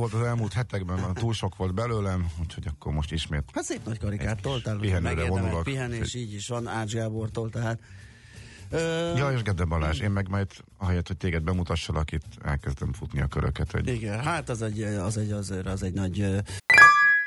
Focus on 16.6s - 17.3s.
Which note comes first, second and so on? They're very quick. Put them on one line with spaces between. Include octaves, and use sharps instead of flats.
B6 D7 G#6 D6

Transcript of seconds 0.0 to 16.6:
volt az elmúlt hetekben, mert túl sok volt belőlem, úgyhogy akkor most ismét Hát szép nagy karikát toltál, pihenőre vonulok. pihenés, így is van Ács Gábortól, tehát Ö, Ja, és Gede Balázs, én meg majd, ahelyett, hogy téged bemutassalak, itt elkezdem futni a köröket. Egy... Igen, hát az egy, az egy, azért, az egy nagy